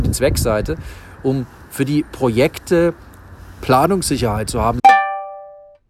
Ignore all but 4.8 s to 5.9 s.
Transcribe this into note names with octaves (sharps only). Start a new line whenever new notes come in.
D5 G5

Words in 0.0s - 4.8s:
die Zweckseite, um für die Projekte Planungssicherheit zu haben.